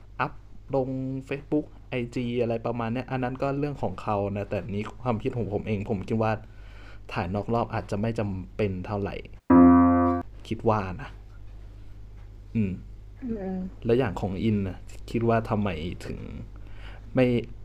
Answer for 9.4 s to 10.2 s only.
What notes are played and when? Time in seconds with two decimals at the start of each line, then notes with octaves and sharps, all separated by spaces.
9.50 F2